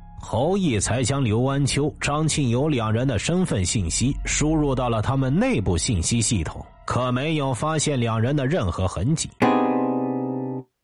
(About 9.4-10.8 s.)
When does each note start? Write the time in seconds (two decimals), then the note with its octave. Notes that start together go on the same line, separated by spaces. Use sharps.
9.42 C3 B3 C4 D4 D#4 G#4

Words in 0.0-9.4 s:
侯毅才将刘安秋、张庆友两人的身份信息输入到了他们内部信息系统，可没有发现两人的任何痕迹。